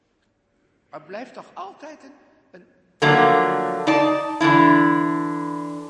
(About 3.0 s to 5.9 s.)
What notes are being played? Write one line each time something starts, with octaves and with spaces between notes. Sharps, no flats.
D3 F3 F#3 A3 A#3
D#4 D5 A5
D3 E3 D4 E4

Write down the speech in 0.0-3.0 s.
Maar blijft toch altijd een, een,